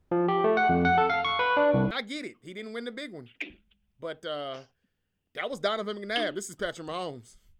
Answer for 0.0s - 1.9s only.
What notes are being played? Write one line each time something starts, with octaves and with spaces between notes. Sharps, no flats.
F3
G4
A3
F#5
F2
F#5
A4
F5
C#6
B4
D4
C2